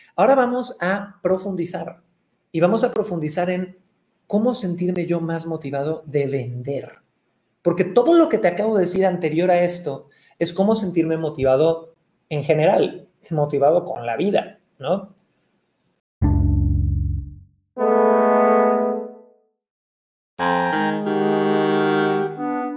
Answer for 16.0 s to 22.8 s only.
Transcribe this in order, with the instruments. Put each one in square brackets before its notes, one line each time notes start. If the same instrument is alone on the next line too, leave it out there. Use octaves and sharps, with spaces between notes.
[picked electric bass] F#1 C#2 D4
[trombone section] G#3 A3 B3 A4
[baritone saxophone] F2 [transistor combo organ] G5 G#5 A#5
[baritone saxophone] D#3 [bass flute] G#3
[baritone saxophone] D#3 [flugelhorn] F#4 [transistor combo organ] G4
[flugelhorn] B3 [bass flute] D4